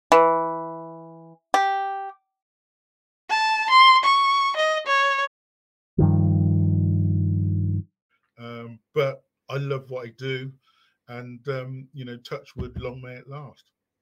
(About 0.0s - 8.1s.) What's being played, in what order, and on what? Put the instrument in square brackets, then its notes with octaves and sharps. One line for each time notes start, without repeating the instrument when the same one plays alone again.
[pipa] E3
G4
[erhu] A5
C6
C#6
D#5
C#5
[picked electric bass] G2 D#3 F3